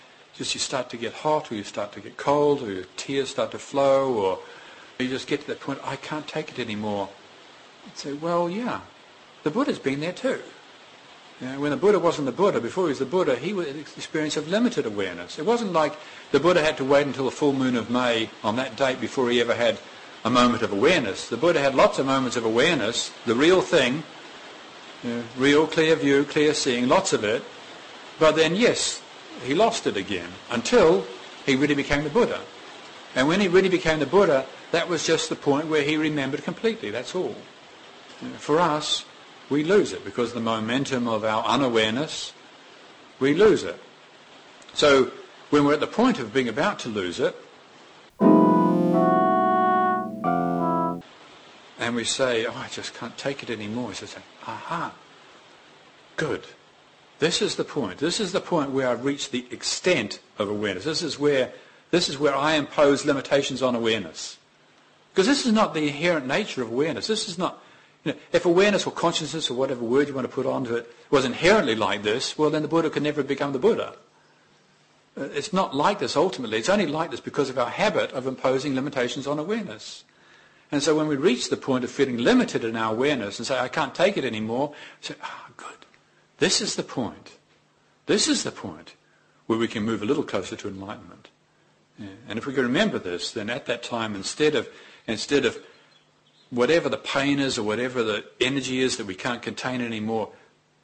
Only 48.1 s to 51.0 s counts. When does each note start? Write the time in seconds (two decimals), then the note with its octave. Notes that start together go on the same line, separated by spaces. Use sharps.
48.21 A2 C3 F3 G3 A3 A#3 D#4 B4
48.94 E4 F#4
50.24 F2 F5 F#5 D6
50.59 E4